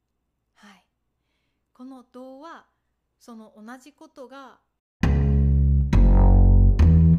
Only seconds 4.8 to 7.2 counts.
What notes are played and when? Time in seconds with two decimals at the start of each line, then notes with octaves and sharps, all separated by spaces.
5.03 C#2
5.93 F#1
6.79 E2 E3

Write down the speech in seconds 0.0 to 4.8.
はいこの動はその同じことが